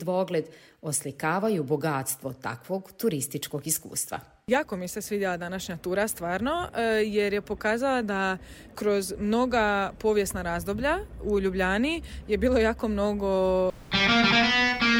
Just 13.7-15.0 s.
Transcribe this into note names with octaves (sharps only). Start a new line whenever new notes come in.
G3
A#3
G3
A#3
B3
A#3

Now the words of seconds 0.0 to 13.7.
dvogled oslikavaju bogatstvo takvog turističkog iskustva. Jako mi se svidjela današnja tura stvarno e, jer je pokazala da kroz mnoga povijesna razdoblja u Ljubljani je bilo jako mnogo